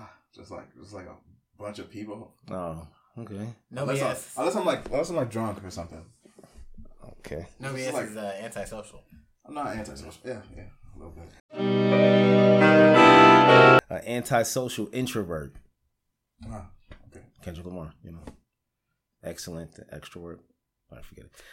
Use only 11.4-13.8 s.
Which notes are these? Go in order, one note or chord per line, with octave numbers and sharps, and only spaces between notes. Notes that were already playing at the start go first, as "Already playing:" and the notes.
B2 G3 D#4
B4 D5 D#5
D#3
C3 G3 B3 D4 E4 F4 A5
C3 G#3 E4 F#4 A#4 C5 D#5 F#5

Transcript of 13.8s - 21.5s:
Uh, antisocial introvert. Ah, okay. Kendrick Lamar, you know, excellent extrovert. I forget it.